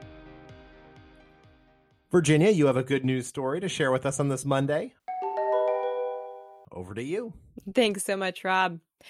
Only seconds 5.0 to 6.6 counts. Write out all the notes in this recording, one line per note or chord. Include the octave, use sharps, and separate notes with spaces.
F#5
G4 A5
D#5
B4 B5
G5
B4